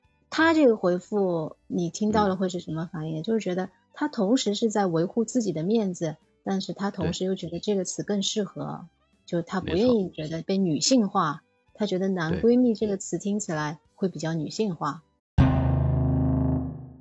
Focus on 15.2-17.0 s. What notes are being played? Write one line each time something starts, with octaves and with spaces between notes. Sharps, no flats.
D#2 C3 C4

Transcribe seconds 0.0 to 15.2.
他这个回复你听到了会是什么反应？就是觉得他同时是在维护自己的面子。但是他同时又觉得这个词更适合，就他不愿意觉得被女性化，他觉得男闺蜜这个词听起来会比较女性化。